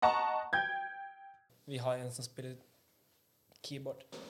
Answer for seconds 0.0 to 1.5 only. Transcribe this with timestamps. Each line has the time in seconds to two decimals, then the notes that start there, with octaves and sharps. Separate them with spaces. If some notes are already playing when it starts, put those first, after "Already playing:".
0.02 D#5 F#5 A5 A#5 C#6
0.53 G5 G6 G#6